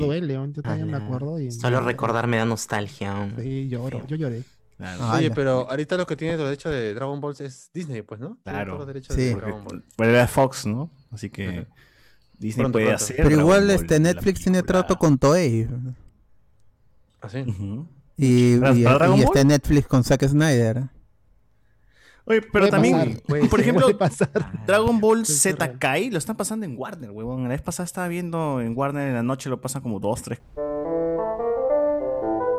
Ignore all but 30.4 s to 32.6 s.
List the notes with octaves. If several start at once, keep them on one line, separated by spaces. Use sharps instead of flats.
D3
E3
A3
A#3
C4
D4
C3
A2
B4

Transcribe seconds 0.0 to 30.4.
duele, yo también me acuerdo. Y, Solo recordar me da nostalgia. Sí, lloro, yo lloré. Claro. Ah, Oye, pero ahorita lo que tiene los derechos de Dragon Ball es Disney, pues, ¿no? Claro. todos los derechos Sí. de Porque- Dragon Ball. Pero era Fox, ¿no? Así que Disney Pronto, puede pronto. hacer. Pero Dragon igual Ball, este Netflix tiene trato con Toei. ¿Así? Ujú. Y, ¿Para- y- y Ball? este Netflix con Zack Snyder. Oye, pero Puede también, pasar, puede por ejemplo, pasar. Dragon Ball Z. Kai lo están pasando en Warner, huevón. La vez pasada estaba viendo en Warner en la noche, lo pasan como dos, tres